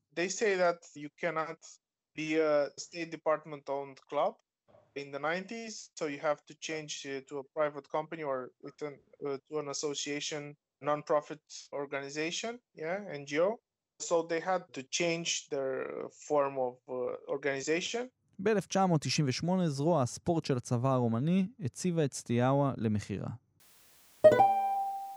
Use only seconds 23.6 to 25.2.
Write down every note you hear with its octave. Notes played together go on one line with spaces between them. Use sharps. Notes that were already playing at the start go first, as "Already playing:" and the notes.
D#5
B4
G5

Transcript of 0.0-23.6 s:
They say that you cannot be a State Department owned club in the 90s, so you have to change uh, to a private company or with an, uh, to an association, non-profit organization, yeah, NGO. So they had to change their form of uh, organization. ב-1998 זרוע הספורט של הצבא הרומני הציבה את סטיאאווה למכירה.